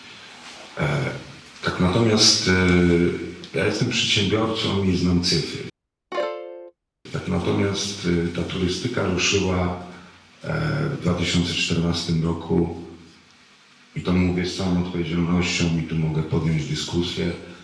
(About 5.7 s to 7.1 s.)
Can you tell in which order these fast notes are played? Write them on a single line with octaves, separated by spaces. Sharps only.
F#4 F4 D5 C5 A4